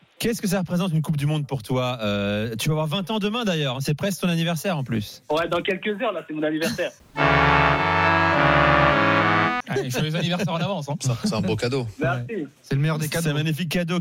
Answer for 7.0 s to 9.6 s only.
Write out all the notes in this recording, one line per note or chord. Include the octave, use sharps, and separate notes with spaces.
D2 C#3 E3 A4
F#2 E3
E4
D2 C#3 E3 D4
G#2 E3 C#4
B3